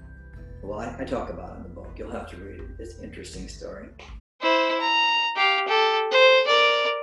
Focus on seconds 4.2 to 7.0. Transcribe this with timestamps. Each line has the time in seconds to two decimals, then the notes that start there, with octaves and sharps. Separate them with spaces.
4.41 E4 C5
4.81 A#5
5.36 G4 F5
5.68 G4 A4
6.12 C5
6.47 A#4 D5